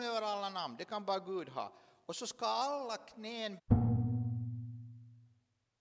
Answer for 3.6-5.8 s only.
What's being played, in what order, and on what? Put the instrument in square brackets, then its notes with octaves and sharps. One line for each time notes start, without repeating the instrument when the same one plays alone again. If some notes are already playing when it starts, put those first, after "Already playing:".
[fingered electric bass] G2 A#2 A#3 B3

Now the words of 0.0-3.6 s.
är över alla namn, det kan bara Gud ha. Och så ska alla knän